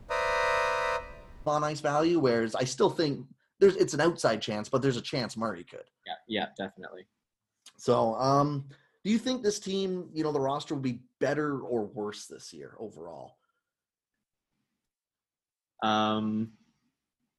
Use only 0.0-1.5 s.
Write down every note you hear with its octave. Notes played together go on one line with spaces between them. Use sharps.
B4 C5 D5 E5 A#5 D#6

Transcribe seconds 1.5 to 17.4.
on ice value whereas i still think there's it's an outside chance but there's a chance murray could. Yeah yeah definitely. So um do you think this team, you know, the roster will be better or worse this year overall? Um,